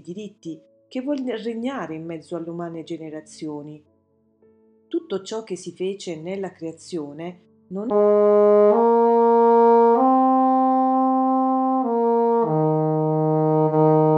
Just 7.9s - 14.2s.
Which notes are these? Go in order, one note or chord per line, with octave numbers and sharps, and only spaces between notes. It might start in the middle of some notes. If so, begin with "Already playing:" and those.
Already playing: G#3
A#3
C4
A#3
D#3
D#3